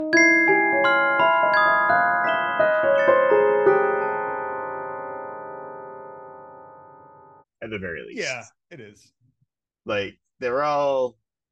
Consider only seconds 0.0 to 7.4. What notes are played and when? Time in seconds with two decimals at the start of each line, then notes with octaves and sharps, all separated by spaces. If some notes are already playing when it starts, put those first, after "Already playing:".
Already playing: D#4
0.13 E4 G#6 C7
0.48 G4 G#5
0.72 C#5
0.84 C6 F6
1.19 E5 B5
1.43 D#5
1.54 D#6 G#6
1.66 E5
1.89 F5 F#6
2.24 E5 B6 E7 G7
2.59 D#5 F#6
2.83 C#5
2.95 A6 C#7 E7 G7
3.08 C5
3.30 G#4 A#5
3.66 G4 D#6 F#6 B6 D7
4.01 A5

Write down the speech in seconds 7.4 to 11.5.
at the very least. Yeah, it is. Like they're all